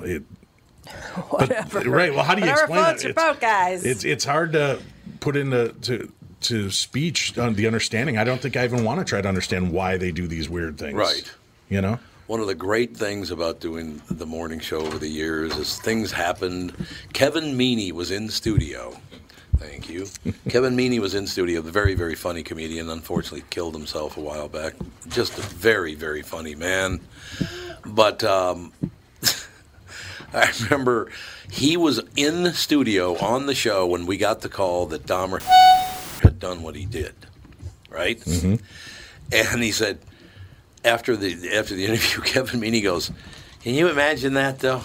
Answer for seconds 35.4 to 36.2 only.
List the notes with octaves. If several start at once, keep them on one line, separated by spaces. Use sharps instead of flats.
F#5